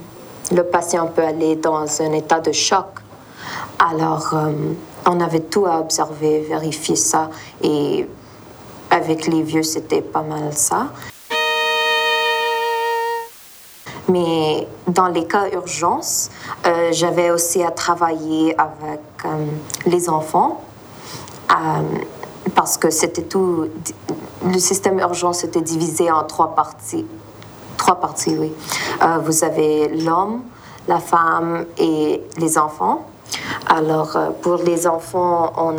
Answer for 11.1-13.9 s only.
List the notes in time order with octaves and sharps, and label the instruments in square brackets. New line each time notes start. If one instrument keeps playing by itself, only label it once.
[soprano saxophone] A#4 [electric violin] D#5